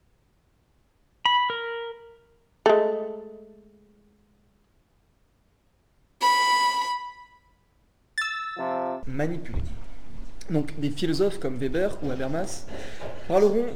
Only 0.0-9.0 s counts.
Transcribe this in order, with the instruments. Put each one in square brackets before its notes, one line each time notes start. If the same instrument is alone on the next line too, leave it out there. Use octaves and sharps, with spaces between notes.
[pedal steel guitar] B5
A#4
[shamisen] G#3 A3
[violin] B5
[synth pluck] E6 A6
[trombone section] C3 F3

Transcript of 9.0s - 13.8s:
manipulée. Donc des philosophes comme Weber ou Habermas parleront